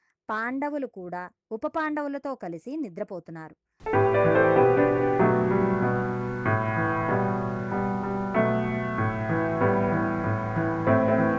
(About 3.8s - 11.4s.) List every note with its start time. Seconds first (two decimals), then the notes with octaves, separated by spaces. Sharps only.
3.86 A4
3.93 A2 G4 B4
4.14 B4 D5
4.24 E3
4.35 A4 C5
4.56 B2 G4 B4
4.77 B3 D4
5.19 B2 F#3 A3
5.51 G3
5.82 B2
6.45 A2
6.77 E3
7.08 B2 G3
7.72 B2 G3
8.03 G3
8.34 B2 F#3 A3
8.98 A2
9.29 E3
9.61 A2 G3 B3
9.92 E3
10.24 A2
10.56 E3
10.87 A2 A3 C4
11.08 A3 C4
11.18 E3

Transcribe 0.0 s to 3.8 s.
పాండవులు కూడా ఉప పాండవులతో కలిసి నిద్రపోతున్నారు.